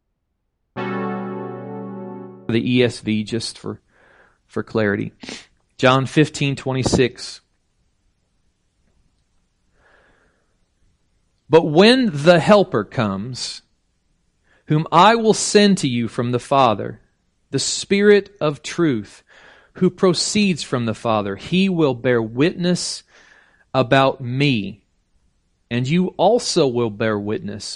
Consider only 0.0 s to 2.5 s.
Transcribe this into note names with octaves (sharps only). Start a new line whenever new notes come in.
B2 G3 C#4 F#4 A4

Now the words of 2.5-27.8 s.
the ESV just for, for clarity. John 15, 26. But when the Helper comes, whom I will send to you from the Father, the Spirit of truth, who proceeds from the Father, he will bear witness about me. And you also will bear witness